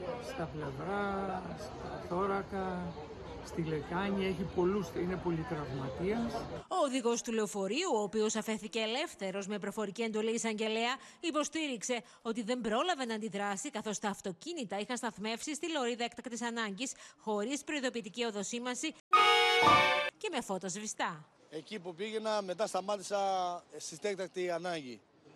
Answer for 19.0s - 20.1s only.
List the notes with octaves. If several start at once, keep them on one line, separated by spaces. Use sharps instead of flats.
F#4 G#4 A#4 D#6
C5 D5 A5 D6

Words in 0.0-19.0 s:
στα πλευρά, στα θώρακα, στη λεκάνη, έχει πολλούς, είναι πολύ τραυματίας. Ο οδηγός του λεωφορείου, ο οποίος αφέθηκε ελεύθερος με προφορική εντολή εισαγγελέα, υποστήριξε ότι δεν πρόλαβε να αντιδράσει καθώς τα αυτοκίνητα είχαν σταθμεύσει στη λωρίδα έκτακτης ανάγκης, χωρίς προειδοποιητική οδοσήμαση